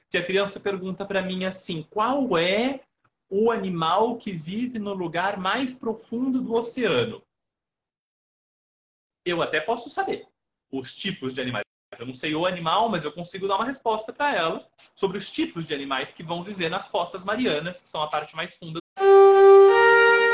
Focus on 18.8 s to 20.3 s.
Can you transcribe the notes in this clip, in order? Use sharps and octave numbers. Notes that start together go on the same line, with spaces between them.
G4
G4
A#4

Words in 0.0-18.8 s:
Se a criança pergunta para mim assim, qual é o animal que vive no lugar mais profundo do oceano? Eu até posso saber os tipos de animais. Eu não sei o animal, mas eu consigo dar uma resposta para ela sobre os tipos de animais que vão viver nas fossas marianas, que são a parte mais funda